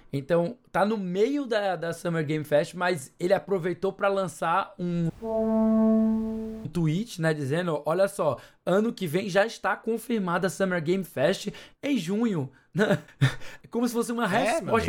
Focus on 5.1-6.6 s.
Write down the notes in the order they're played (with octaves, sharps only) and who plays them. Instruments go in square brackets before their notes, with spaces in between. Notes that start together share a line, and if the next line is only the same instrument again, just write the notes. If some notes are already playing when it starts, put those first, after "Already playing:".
[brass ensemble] A3